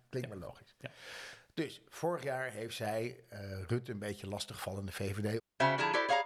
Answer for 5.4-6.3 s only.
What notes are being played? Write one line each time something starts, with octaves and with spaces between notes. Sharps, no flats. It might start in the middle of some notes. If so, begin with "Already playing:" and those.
C#3 F#4 C5 E5 G5
D3 F3 E4 G#4 A5 A#5
E4 F#4 G4 A4 C5 D5
G#4 C#5 F5 A5 A#5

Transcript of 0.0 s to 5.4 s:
Klinkt maar logisch. Ja. Dus vorig jaar heeft zij eh, Rutte een beetje lastiggevallen in de VVD.